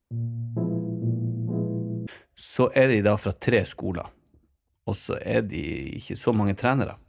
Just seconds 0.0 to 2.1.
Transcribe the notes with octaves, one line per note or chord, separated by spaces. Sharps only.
A#2
F3 G#3 B3 E4
A#2
F3 G#3 B3 E4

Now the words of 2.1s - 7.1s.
så er de da fra tre skoler. Og så er de ikke så mange trenere.